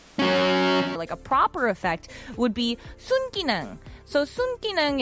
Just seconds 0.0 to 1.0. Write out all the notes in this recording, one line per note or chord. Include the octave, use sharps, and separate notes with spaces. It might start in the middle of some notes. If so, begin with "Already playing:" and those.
F#3 C#4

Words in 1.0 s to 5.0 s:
like a proper effect would be 순기능. So 순기능